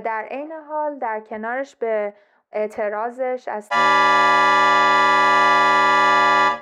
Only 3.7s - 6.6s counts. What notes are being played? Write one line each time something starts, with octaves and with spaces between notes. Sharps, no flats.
D#2 D5 F5 G#5 B5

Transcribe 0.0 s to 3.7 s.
در عین حال در کنارش به اعتراضش از